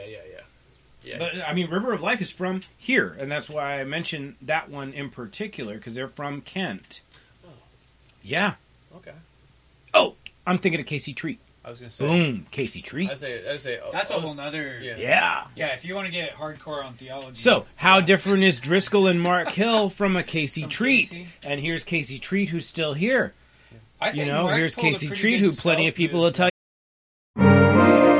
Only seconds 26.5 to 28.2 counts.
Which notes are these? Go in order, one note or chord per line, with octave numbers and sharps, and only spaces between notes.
G2 C#3 G3 A#4
A#3 D4 D#4 F4 C5